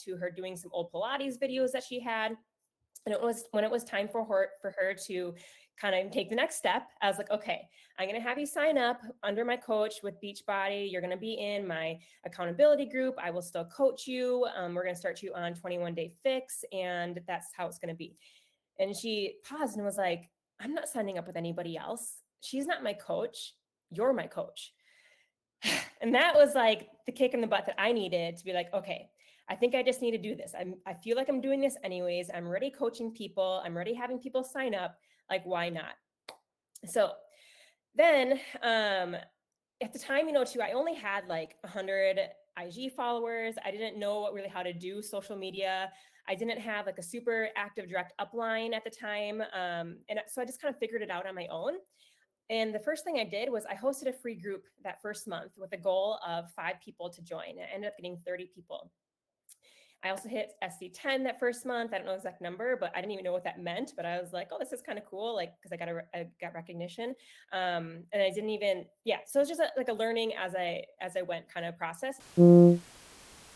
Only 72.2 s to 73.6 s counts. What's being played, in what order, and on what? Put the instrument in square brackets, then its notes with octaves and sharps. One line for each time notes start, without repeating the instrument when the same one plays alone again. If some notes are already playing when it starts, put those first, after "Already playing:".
[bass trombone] F3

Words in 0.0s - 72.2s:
to her doing some old pilates videos that she had and it was when it was time for her for her to kind of take the next step i was like okay i'm going to have you sign up under my coach with beachbody. You're going to be in my accountability group. I will still coach you. Um, we're going to start you on 21 day fix and that's how it's going to be. And she paused and was like i'm not signing up with anybody else. She's not my coach. You're my coach and that was like the kick in the butt that i needed to be like okay I think I just need to do this. I'm, I feel like I'm doing this anyways. I'm already coaching people. I'm already having people sign up. Like, why not? So then um, at the time, you know, too, I only had like 100 IG followers. I didn't know what really how to do social media. I didn't have like a super active direct upline at the time. Um, and so I just kind of figured it out on my own. And the first thing I did was I hosted a free group that first month with a goal of five people to join. I ended up getting 30 people. I also hit SC10 that first month. I don't know the exact number, but I didn't even know what that meant. But I was like, oh, this is kind of cool, like because I got a I got recognition, um, and I didn't even yeah. So it's just a, like a learning as I as I went kind of process